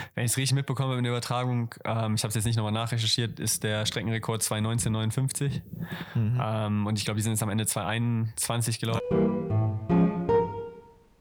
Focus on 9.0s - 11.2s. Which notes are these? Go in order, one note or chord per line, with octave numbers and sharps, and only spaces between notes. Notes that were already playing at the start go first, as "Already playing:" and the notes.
Already playing: B4
E3 G3 A#3
A2
F3 G#3 C#4
A#4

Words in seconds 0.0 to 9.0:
wenn ich es richtig mitbekomme in der Übertragung, ähm, ich habe es jetzt nicht nochmal nachrecherchiert, ist der Streckenrekord 219,59. Mhm. Ähm, und ich glaube, die sind jetzt am Ende 221 gelaufen.